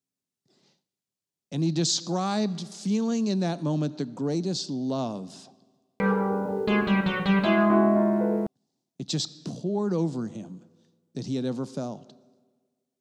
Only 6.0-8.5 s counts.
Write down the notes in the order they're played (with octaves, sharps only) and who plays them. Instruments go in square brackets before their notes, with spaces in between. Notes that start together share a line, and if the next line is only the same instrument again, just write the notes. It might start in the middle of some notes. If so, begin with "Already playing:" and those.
Already playing: [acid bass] G3 [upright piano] A4 B4
[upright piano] G#4 A#4
G#4 A#4
G4 A4
[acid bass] G#3 [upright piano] F#4 G#4
[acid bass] G3
F#3
G3
[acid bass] G#3 [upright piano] E4 F#4
[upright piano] E4 F#4
D#4 F4
A4 B4